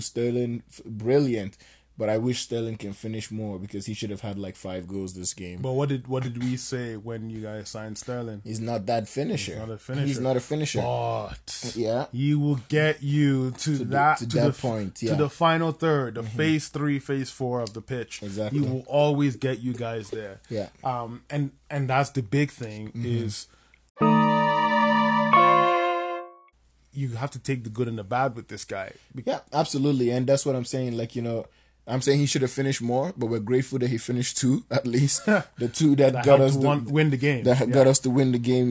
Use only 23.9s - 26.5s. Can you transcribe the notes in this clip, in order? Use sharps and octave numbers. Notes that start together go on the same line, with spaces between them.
D#3 A3 D5 A#5 B5 D#6
F4 C5 C#6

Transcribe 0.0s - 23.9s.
Sterling, brilliant. But I wish Sterling can finish more because he should have had like five goals this game. But what did what did we say when you guys signed Sterling? He's not that finisher. He's not a finisher. He's not a finisher. But Yeah. he will get you to, the- that to to, that the, point, to the final third, the phase three, phase four of the pitch. Exactly. He will always get you guys there. Yeah. Um. And and that's the big thing is